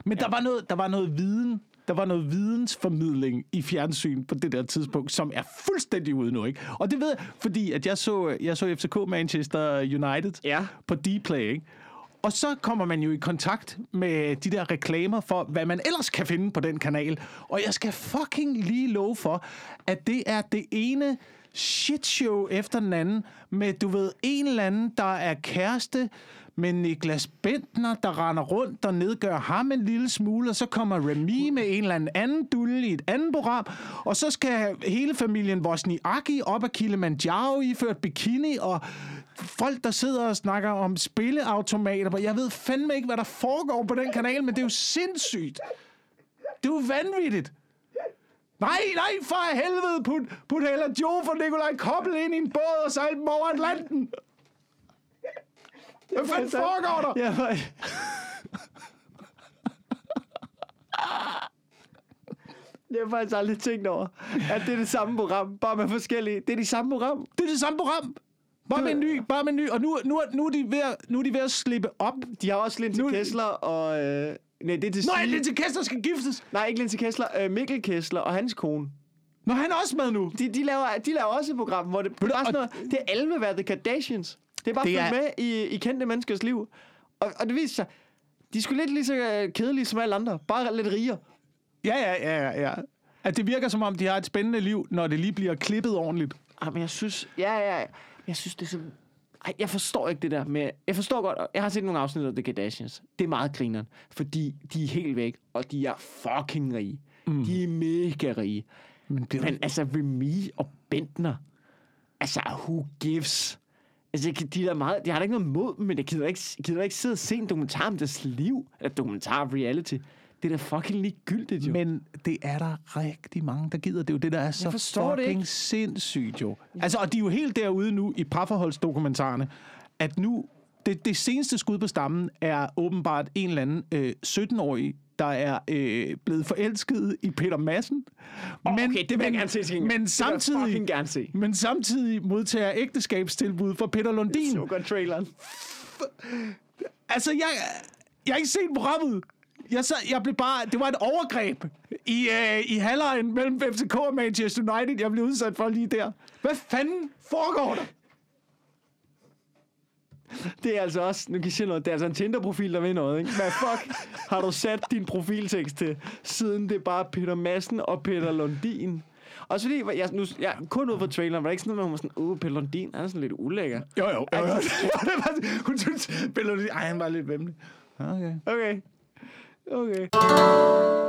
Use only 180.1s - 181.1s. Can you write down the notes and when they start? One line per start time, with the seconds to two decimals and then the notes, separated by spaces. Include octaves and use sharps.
180.13 A3
180.21 F#3
180.29 D4
180.37 E4